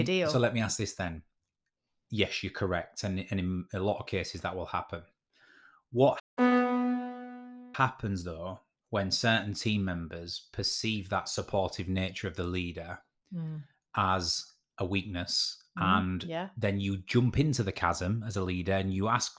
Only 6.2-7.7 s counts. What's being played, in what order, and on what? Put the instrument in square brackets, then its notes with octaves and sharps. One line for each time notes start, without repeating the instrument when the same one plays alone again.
[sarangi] B3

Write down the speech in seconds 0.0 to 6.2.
deal. so let me ask this then. Yes, you're correct, and and in a lot of cases that will happen. What